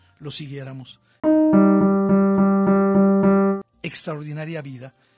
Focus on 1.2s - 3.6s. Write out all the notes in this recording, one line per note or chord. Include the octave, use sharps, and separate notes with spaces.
D#4
G3
G3
G3
G3
G3
G3
G3